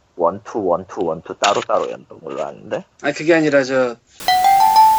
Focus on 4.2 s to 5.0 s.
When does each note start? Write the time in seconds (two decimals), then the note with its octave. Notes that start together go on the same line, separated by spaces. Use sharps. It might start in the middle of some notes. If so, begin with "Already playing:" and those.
4.28 F#5
4.44 G5
4.60 A5
4.76 A5